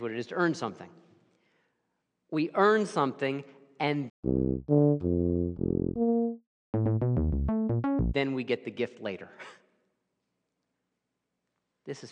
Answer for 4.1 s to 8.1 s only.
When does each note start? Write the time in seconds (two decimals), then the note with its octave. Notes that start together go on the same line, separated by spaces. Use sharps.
4.24 C2
4.69 D3
5.02 F2
5.58 F1
5.96 A#3
6.74 A2
6.86 A2
7.02 B2
7.17 D#2
7.32 C#2
7.49 A3
7.69 A#2
7.84 C#4
7.99 A#1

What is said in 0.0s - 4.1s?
what it is to earn something. We earn something and